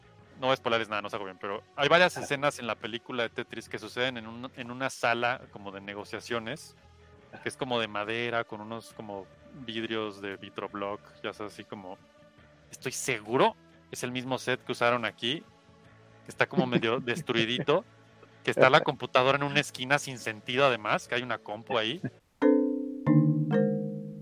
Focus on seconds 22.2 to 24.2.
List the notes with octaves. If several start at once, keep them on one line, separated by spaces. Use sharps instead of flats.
C4 D4 A4 B4 C5
D3 D#3 A#3 D4 D#4
G#3 A#4 C5